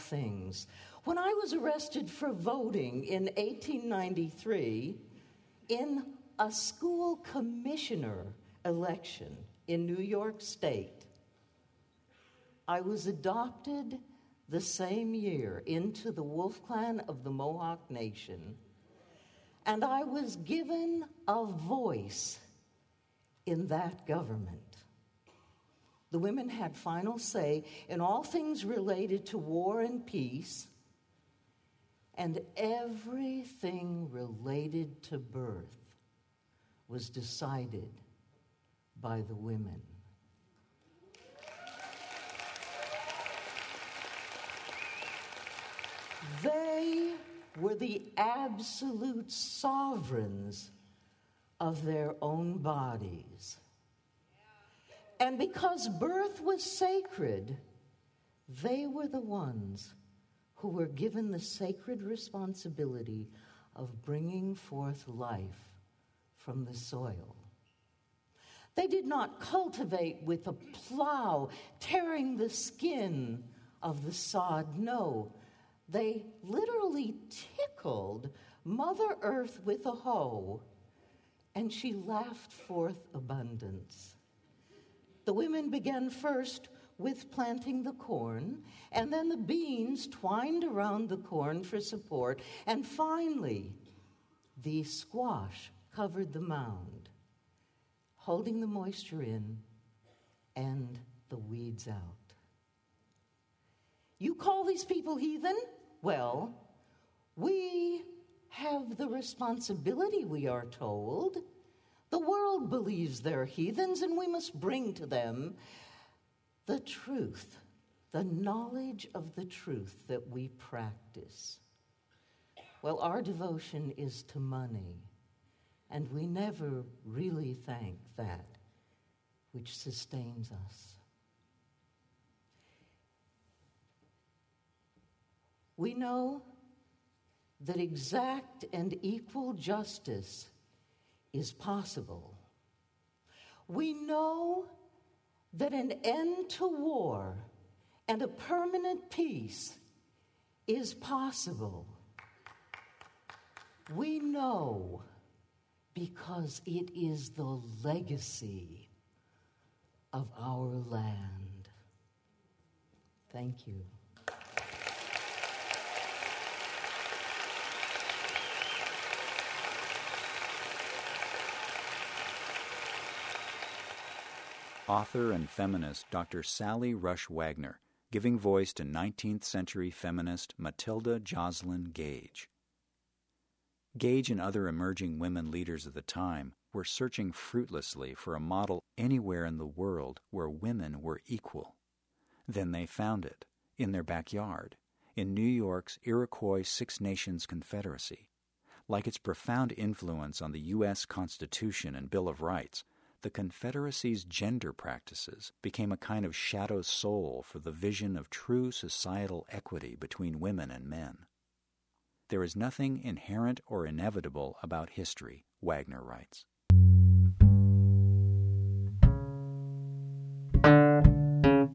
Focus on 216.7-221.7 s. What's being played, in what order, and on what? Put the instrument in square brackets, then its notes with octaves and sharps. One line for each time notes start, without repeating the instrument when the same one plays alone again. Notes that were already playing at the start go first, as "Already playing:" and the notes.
Already playing: [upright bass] F#2
G2
C#3
C#3
D3
D3
C#3